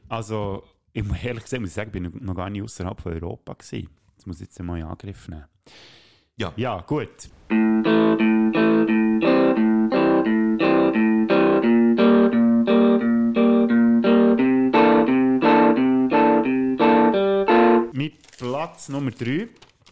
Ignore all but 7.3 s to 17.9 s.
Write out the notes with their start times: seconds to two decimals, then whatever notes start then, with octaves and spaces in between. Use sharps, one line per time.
7.51 A2
7.85 E3 A3
8.20 A2
8.55 E3 A3
8.89 A2
9.22 E3 G3 C4
9.57 A2
9.92 E3 G3 C4
10.26 A2
10.60 E3 G3 C4
10.95 A2
11.30 E3 G3 C4
11.64 A#2
11.98 G3 A#3
12.33 A#2
12.67 G3 A#3
13.01 A#2
13.36 G3 A#3
13.70 A#2
14.04 G3 A#3
14.39 C3
14.74 E3 A#3 D4 A4
15.08 C3
15.42 E3 A#3 D4 A4
15.77 C3
16.11 E3 A#3 D4 A4
16.45 C3
16.80 E3 A#3 D4 A4
17.14 G3
17.48 A#3 F4 A4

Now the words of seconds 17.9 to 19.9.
Mit Platz Nummer 3.